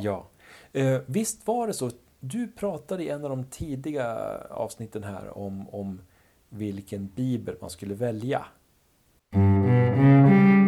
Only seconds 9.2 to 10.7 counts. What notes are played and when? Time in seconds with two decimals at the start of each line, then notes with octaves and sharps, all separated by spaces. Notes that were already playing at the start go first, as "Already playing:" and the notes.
9.34 G2
9.65 B2
9.97 C#3
10.28 G3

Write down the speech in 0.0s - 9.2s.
Ja. Eh, visst var det så. Du pratade i en av de tidiga avsnitten här om, om vilken bibel man skulle välja.